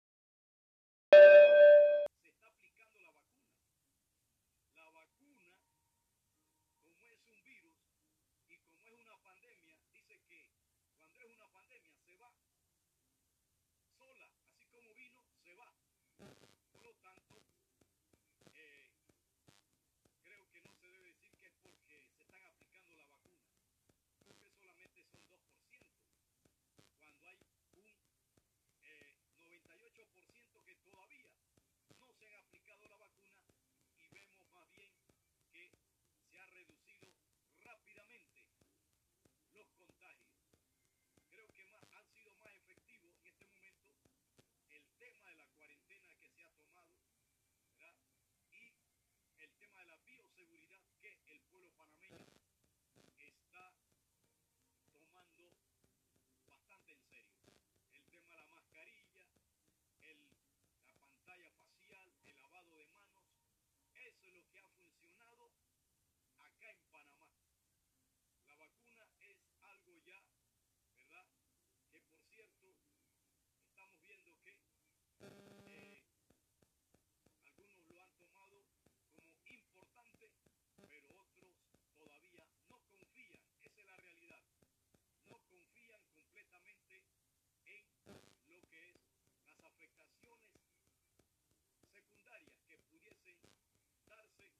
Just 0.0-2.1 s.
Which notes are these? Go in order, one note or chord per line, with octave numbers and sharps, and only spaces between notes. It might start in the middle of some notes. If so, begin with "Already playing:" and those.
D5